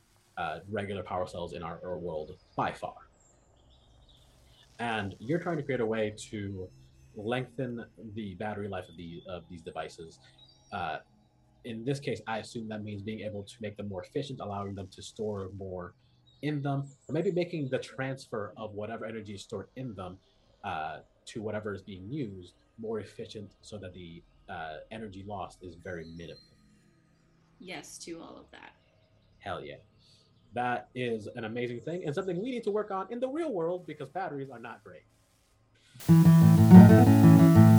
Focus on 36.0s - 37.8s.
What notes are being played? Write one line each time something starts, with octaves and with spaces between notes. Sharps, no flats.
E3
E3
A2
A2
A2 F#3
G#3
A2 A3
B3
A2 C#4
E3
E3
A2